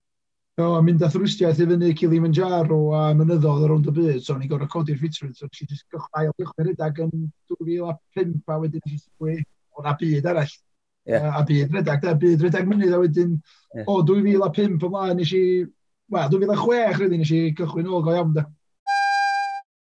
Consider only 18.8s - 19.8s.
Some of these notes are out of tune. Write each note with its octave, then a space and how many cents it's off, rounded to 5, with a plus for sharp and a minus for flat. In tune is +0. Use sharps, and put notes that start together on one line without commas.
G5 +35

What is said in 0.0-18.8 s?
o, mynd â thrwstiaeth i fyny Kilimanjaro a mynyddodd ar ond y byd, so o'n i gorau codi'r ffitrwydd, so nes i just gychwai o gychwyn rydag yn 2005 a wedyn nes i swydd o'na byd arall. Yeah. A, a byd redag, da, byd redag mynydd a wedyn yeah. o 2005 ymlaen nes i, wel, 2006 rydyn nes i cychwyn ôl go iawn da.